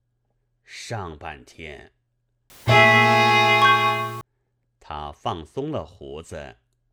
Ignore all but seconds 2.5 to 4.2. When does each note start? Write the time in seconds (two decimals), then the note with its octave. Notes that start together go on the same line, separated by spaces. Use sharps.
2.67 A#2 A3 G#4 E5
3.62 C#6 G6